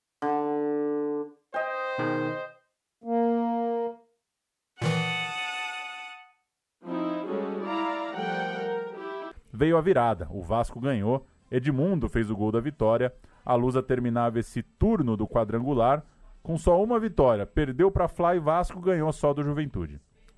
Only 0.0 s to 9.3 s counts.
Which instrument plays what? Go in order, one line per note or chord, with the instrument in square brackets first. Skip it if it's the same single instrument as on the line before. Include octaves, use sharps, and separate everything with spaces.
[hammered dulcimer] D3
[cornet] C5 [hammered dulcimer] D#5 G5
[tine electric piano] B2 D#3 G#4
[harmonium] A#3
[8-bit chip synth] A#2 D#3 E3 [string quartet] F#5 A5 D#6
[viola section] F3 C4 D#4 E4
G3 G#3 C#4 F#4 G#4 A4
E4 D5 F5 A#5
F3 G3 A3 A#4 F#5 G5
A#4
E4 G4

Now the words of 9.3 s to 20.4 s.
veio a virada. O Vasco ganhou, Edmundo fez o gol da vitória. A Lusa terminava esse turno do quadrangular com só uma vitória. Perdeu para Fly Vasco, ganhou só do Juventude.